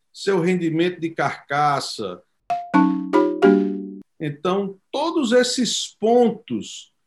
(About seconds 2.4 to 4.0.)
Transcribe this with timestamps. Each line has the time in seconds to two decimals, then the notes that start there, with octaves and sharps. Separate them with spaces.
2.50 F5
2.74 F#3 C#4 D#4 A5 C#6
3.13 D#4 F4 G4 C#5 B5
3.42 G3 A#3 D4 F#4 G4 F5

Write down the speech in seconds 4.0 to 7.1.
Então, todos esses pontos